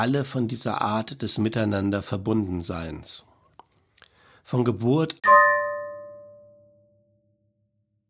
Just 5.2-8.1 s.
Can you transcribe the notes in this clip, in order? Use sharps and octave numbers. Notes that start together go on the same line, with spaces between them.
D5 C6 D#6 A6 A#6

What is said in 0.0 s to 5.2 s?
alle von dieser Art des Miteinander Verbundenseins. Von Geburt